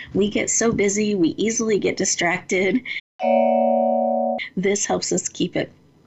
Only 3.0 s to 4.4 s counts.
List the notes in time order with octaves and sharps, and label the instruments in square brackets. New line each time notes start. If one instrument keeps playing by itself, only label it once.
[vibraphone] A#3 C#5 D5 E5 F#5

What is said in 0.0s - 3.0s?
we get so busy, we easily get distracted.